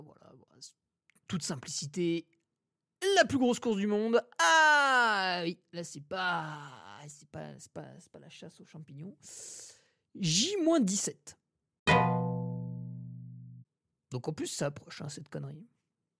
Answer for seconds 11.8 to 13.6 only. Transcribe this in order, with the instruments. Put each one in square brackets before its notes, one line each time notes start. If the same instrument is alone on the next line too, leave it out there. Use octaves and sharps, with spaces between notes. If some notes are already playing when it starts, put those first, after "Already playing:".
[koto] B2 F3 B4 D#5